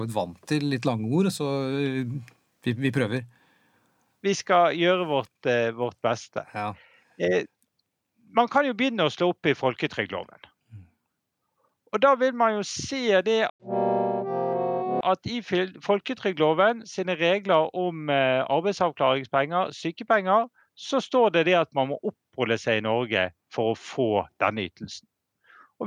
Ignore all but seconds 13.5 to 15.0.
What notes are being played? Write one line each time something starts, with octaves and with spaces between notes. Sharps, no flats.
B2 G3 A#3
C3 F3 A#3 G4
F#4
C#3 F3 G#3 B3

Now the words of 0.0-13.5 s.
vidt vant til litt lange ord, så eh, vi, vi prøver. Vi skal gjøre vårt, eh, vårt beste. Ja. Man kan jo begynne å slå opp i folketrygdloven. Og Da vil man jo se det